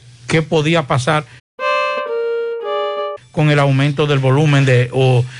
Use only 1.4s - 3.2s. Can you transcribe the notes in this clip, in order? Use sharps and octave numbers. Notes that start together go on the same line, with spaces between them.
C5 D5
A#4
G#4 D5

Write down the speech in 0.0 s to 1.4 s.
qué podía pasar